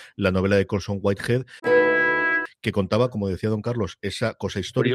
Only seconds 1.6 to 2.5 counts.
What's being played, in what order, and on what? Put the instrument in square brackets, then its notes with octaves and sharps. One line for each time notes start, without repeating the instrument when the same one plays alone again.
[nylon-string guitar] D2 D#4 B4 [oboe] E4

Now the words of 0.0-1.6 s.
la novela de Colson Whitehead,